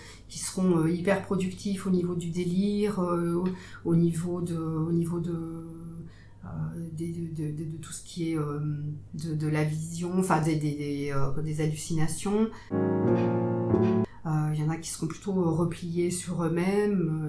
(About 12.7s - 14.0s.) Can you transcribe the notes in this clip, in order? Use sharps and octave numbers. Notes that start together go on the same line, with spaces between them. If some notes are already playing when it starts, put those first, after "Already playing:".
Already playing: G#2 D#3 F#3 C#4
A#2 F3
A2 F#3